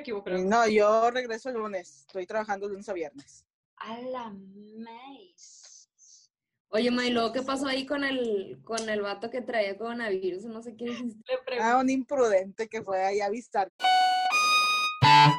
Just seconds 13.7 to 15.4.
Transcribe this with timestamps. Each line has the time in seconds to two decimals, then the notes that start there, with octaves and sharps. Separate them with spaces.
13.81 F#5
14.32 D#6
15.03 D3 A5 B5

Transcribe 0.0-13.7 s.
equivoco. No, yo regreso el lunes, estoy trabajando lunes a viernes. A la maíz. Oye, Mailo, ¿qué pasó ahí con el, con el vato que traía coronavirus? No sé qué dijiste. Ah, un imprudente que fue ahí a avisar